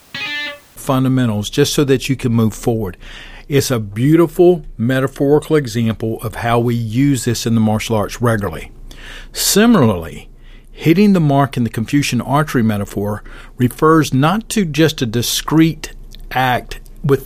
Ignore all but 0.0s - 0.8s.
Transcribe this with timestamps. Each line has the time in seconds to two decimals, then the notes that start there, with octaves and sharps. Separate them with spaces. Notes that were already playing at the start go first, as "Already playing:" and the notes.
0.15 C#4
0.20 G#4
0.25 D4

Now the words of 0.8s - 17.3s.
fundamentals just so that you can move forward. It's a beautiful metaphorical example of how we use this in the martial arts regularly. Similarly, hitting the mark in the Confucian archery metaphor refers not to just a discrete act with